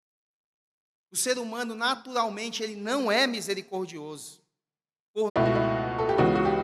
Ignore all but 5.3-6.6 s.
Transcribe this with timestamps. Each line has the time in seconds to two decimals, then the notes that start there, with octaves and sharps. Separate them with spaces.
5.36 C#2 B2 A3 E4
5.46 F#4
5.55 E4
5.98 A4
6.09 G4
6.17 C#2 C#3 E3 B3 F#4
6.35 F#4
6.45 G4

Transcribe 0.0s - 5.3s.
O ser humano, naturalmente, ele não é misericordioso. Por